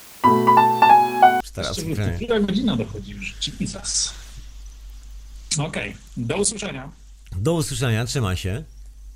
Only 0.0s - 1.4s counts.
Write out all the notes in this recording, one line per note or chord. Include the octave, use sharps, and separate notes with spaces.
B2 A3 B5
B5
A5
A5
G#5
F#5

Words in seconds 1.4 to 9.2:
Teraz Która godzina dochodzi już? Jesus. Okej, okay. do usłyszenia. Do usłyszenia, trzymaj się.